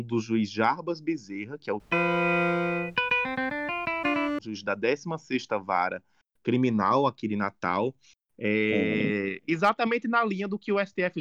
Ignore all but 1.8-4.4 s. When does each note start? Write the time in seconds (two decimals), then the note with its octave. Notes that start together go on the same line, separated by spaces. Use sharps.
1.92 F3 B4
2.98 B4
3.11 B4
3.25 C4
3.37 C4
3.51 D4
3.69 F4
3.87 E4
4.04 D4 F4
4.16 E4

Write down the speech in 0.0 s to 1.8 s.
do juiz Jarbas Bezerra, que é o